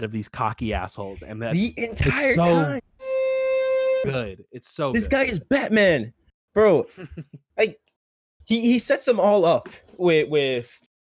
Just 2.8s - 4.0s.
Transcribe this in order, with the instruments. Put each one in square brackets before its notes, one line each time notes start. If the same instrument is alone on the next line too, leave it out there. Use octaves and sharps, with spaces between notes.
[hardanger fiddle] C5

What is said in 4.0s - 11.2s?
good. It's so This good. guy is Batman, bro. like he he sets them all up with with